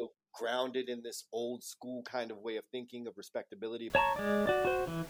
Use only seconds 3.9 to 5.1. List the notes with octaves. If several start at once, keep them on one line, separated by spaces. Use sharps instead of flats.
C#5 A5 A#5 C#6
G#3 D5
F#4 D5
F#4 C5
E3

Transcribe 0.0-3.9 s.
still grounded in this old school kind of way of thinking of respectability,